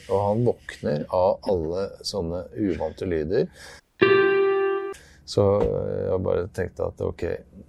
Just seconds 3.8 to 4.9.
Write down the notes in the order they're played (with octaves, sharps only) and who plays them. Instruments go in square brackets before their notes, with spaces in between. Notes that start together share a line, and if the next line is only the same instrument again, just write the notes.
[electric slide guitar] F4 G4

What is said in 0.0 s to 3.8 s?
Og han våkner av alle sånne uvante lyder.